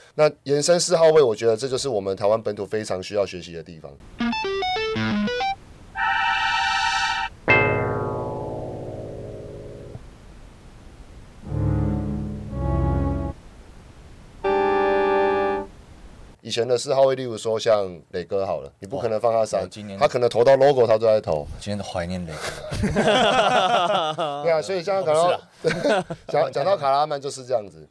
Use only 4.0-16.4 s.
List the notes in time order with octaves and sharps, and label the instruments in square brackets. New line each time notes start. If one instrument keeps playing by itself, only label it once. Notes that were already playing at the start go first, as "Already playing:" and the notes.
[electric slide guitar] A#3
A5
G4
F#5
A4
A2
G#3
B4
G5
[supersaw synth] G5 A5 A#5 E6 F#6
[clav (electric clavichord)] G#1 C#2 B2 C5
[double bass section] C#2 G#2 D3
C2 F2 E3 C#4
[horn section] G#2 G3 D4 G4 G#5 A5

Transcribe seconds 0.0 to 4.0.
那延伸四号位，我觉得这就是我们台湾本土非常需要学习的地方。